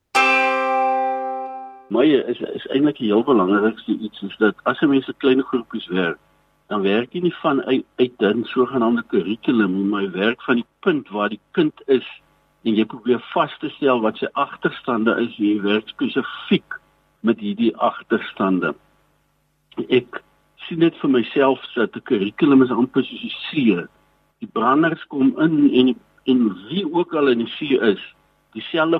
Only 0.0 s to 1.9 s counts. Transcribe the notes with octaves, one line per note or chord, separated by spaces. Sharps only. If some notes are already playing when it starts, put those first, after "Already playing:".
C4 G4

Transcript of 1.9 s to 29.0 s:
my is is eintlik die heel belangrikste iets is dat as 'n mens 'n klein groepies werk, dan werk jy nie van uit, uit 'n sogenaamde kurrikulum, maar jy werk van die punt waar die kind is en jy probeer vas te stel wat sy agterstande is, jy werk spesifiek met hierdie agterstande ek sien dit vir myself dat 'n kurrikulum is amper soos 'n see. Die branders kom in en en wie ook al in die see is, dieselfde